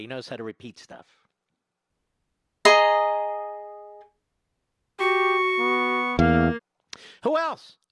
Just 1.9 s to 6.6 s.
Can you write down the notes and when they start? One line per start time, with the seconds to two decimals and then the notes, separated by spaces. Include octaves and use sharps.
2.65 G#4 D#5 A#5 C6
5.00 F#4 G4 C#6
5.59 B3
6.19 E2 A#3 F5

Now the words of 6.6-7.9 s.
Who else?